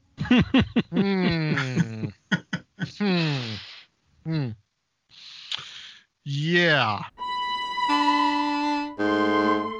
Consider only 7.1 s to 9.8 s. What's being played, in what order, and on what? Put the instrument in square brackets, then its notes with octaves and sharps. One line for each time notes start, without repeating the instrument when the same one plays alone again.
[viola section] B5
[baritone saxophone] D4
[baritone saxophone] G#2 [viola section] A3 C6